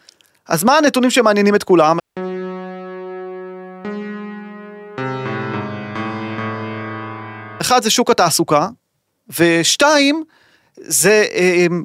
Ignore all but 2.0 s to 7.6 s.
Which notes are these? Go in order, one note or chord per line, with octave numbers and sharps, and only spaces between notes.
F#3
G#3
C3
A2
G#2
A2
A2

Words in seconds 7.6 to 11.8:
אחד זה שוק התעסוקה, ושתיים זה אה,